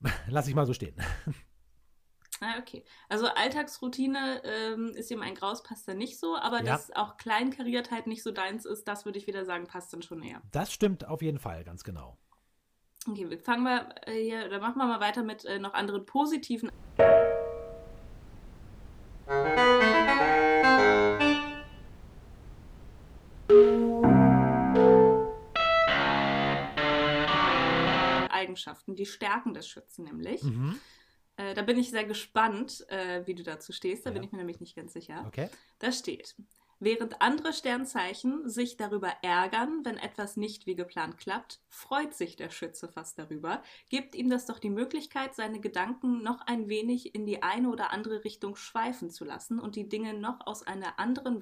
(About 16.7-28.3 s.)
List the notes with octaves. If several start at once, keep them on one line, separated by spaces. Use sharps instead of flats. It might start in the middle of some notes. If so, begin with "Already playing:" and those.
A#4 C#5 D#5 E5
C#3
D#3
B3
A3
E4
C#4
D#3
C4
G#2
D4
A#3 G#4
C2
A4 B4
E5
C#2
D3
F#3 D4
C3 E3
C3 F#3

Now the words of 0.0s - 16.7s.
Lass ich mal so stehen. Ah, okay. Also Alltagsroutine ähm, ist ihm ein Graus, passt da nicht so, aber ja. dass auch Kleinkariertheit nicht so deins ist, das würde ich wieder sagen, passt dann schon eher. Das stimmt auf jeden Fall, ganz genau. Okay, fangen wir äh, hier, da machen wir mal weiter mit äh, noch anderen positiven